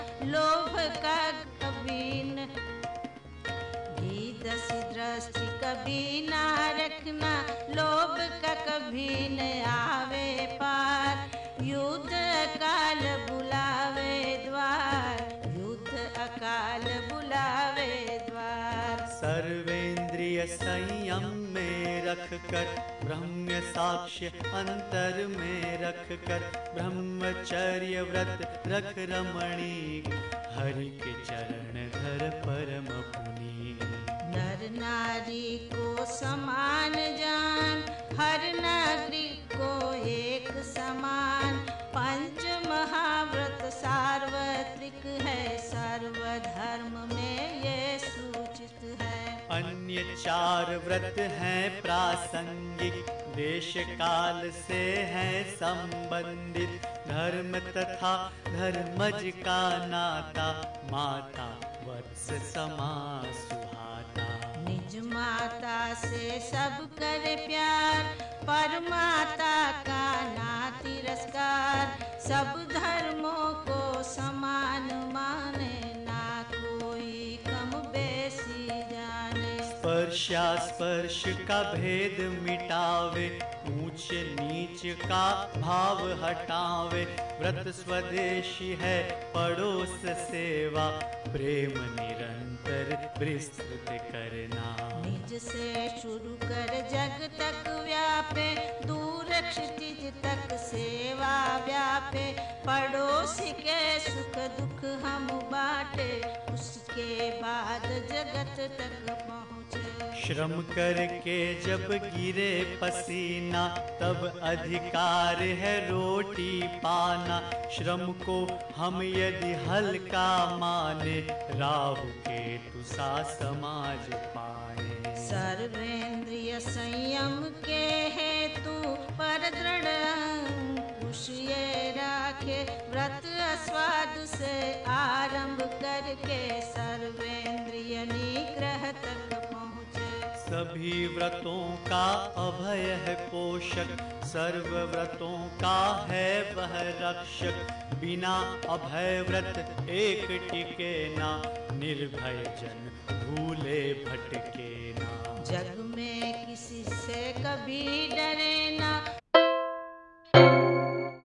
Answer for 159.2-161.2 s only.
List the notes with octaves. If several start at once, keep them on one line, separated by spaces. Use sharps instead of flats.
E4 C5 E5
C3 C#4 F4 C5 E5 C#7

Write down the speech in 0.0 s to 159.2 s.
लोभ का कभी न। दस दृष्टि कभी ना रखना, लोभ का कभी न आवे पार। युद्ध अकाल बुलावे द्वार, युद्ध अकाल बुलावे द्वार। सर्वेंद्रिय संयम में रख कर ब्रह्म साक्ष्य अंतर में रख कर ब्रह्मचर्य व्रत रख रमणी। हरि के चरण धर परम पुनी। नर नारी को समान जान, हर नागरिक को एक समान। पंच महाव्रत सार्वत्रिक है, सर्वधर्म अन्य चार व्रत हैं प्रासंगिक देश काल से हैं संबंधित। धर्म तथा धर्मज का नाता, माता वत्स समा सुहाता। निज माता से सब करे प्यार पर माता का ना तिरस्कार सब धर्मों को समान माने स्पर्शा, स्पर्श का भेद मिटावे, ऊंच नीच का भाव हटावे। व्रत स्वदेशी है पड़ोस सेवा, प्रेम निरंतर विस्तृत करना। निज से शुरू कर जग तक व्यापे, दूर क्षितिज तक सेवा व्यापे। पड़ोसी के सुख दुख हम बाटे, उसके बाद जगत तक पहुँचे। श्रम करके जब गिरे पसीना, तब अधिकार है रोटी पाना। श्रम को हम यदि हल्का माने राहु के तुसा समाज पाए। सर्वेंद्रिय संयम के हेतु पर दृढ़ राखे, व्रत अस्वाद से आरंभ करके सर्वेंद्रिय निग्रह तक सभी व्रतों का अभय है पोषक। सर्व व्रतों का है वह रक्षक। बिना अभय व्रत एक टिके ना। निर्भय जन भूले भटके ना। जग में किसी से कभी डरे ना।